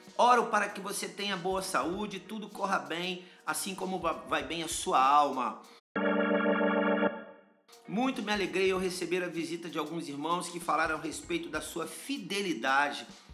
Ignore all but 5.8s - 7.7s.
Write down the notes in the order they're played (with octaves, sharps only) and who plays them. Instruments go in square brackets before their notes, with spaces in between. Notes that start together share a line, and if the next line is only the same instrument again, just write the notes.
[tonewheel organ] G3 A3 D4 A#4 C#5